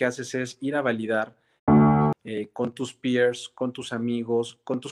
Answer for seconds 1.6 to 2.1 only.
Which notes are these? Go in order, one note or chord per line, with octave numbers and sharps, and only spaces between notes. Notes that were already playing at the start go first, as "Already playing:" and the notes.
D2